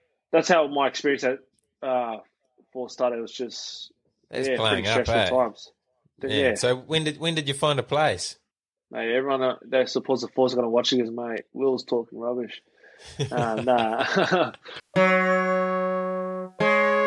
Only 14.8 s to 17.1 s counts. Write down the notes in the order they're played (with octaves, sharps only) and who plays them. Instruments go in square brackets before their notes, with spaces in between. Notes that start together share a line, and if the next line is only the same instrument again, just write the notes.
[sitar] F#3 [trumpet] C#5
[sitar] G#3 [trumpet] C#5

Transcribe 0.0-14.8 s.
that's how my experience at uh, Four started. It was just yeah, pretty up, stressful eh? times. Yeah. yeah, So when did when did you find a place? mate, everyone uh, that supports the Force are going to watch this, mate. Will's talking rubbish. Uh, nah,